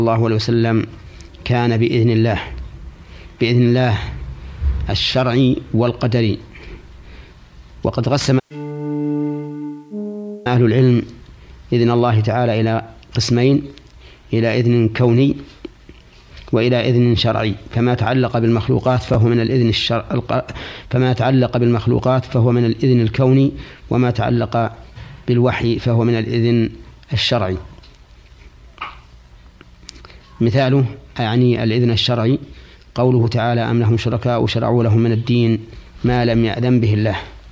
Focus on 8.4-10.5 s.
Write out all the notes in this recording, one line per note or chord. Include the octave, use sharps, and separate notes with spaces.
D3 D4
G#3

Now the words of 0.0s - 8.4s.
الله عليه وسلم كان بإذن الله. بإذن الله الشرعي والقدري وقد قسم